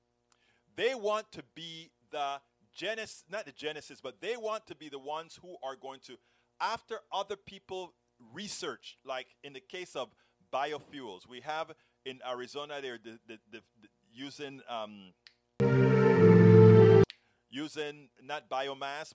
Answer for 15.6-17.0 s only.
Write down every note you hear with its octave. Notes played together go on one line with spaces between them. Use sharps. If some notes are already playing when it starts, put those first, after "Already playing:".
Already playing: C3 G3 A#4
A4
A2 F3 A4
A4
E3 G3 G4